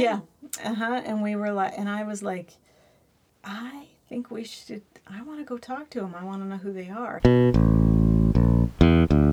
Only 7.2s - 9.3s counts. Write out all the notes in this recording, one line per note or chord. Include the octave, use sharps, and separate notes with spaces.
B2
A1
A#1
E2
D2